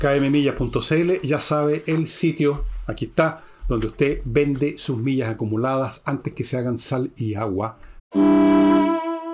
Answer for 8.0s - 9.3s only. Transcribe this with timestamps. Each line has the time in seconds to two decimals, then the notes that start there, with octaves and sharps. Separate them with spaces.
8.15 G2 E4